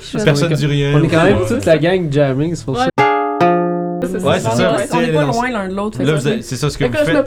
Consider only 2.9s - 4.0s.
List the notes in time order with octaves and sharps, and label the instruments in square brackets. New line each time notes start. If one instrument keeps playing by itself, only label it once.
[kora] D4 G#4 F5
F3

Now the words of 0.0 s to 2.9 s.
puis je vais- Personne dit rien. On est quand même toute la gang jamming, c'est pour Ouais, ça.